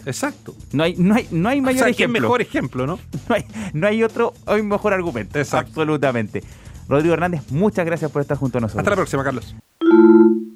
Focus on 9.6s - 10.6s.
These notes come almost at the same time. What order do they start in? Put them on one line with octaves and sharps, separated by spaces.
E4 F4 A3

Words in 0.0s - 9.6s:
Exacto. No hay, no hay, no hay O mayor sea, ¿qué ejemplo. mejor ejemplo, ¿no? No hay, no hay otro, hay mejor argumento. Exacto. Absolutamente. Rodrigo Hernández, muchas gracias por estar junto a nosotros. Hasta la próxima, Carlos.